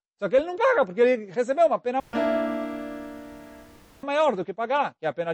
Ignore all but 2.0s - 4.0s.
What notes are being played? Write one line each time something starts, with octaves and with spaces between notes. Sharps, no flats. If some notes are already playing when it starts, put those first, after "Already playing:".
A#3 D4 E4